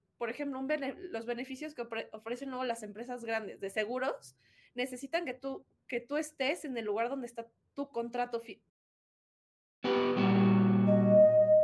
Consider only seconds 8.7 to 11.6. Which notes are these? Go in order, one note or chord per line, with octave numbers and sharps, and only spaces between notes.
B3 G4 B4
A#2 G3 F#4
D#5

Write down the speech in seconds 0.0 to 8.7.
por ejemplo, los beneficios que ofrecen luego las empresas grandes de seguros necesitan que tú que tú estés en el lugar donde está tu contrato,